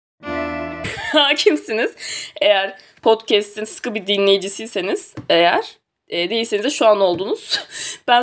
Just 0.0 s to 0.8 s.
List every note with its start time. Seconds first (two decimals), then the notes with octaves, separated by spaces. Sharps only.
0.24 E2 D4 F4 E5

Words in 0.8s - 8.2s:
hakimsiniz. Eğer podcast'in sıkı bir dinleyicisiyseniz eğer e, değilseniz de şu an oldunuz. ben